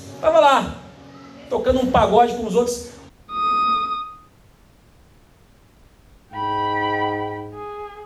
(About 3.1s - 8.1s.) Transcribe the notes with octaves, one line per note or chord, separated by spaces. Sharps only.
D#6
G#2 G5 B5
G#4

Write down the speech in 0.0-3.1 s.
Estava lá, tocando um pagode com os outros,